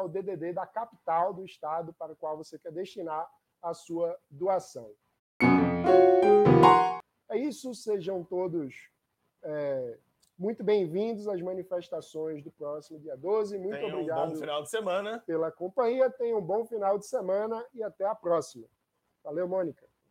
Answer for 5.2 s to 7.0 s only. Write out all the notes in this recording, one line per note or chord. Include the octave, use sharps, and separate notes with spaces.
F#2 B2 C#7
F2
F4 F#4 C#5
G#3 G5
D#2 F3 B3
F#5 G#5 A#5 C6 C#6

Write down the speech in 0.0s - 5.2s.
ao DDD da capital do estado para o qual você quer destinar a sua doação.